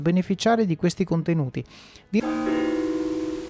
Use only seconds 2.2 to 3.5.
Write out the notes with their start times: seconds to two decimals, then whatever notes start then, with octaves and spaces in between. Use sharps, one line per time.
2.21 A#3 D#4 C5 G5 D#6
2.46 D#4 E4 F#4 G4 B4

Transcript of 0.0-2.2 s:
beneficiare di questi contenuti. Di